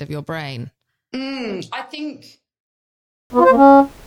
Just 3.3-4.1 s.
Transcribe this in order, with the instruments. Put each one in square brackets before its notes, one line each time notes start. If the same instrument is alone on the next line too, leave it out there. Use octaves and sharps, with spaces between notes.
[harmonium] B3
F4
C5
A#3
C#4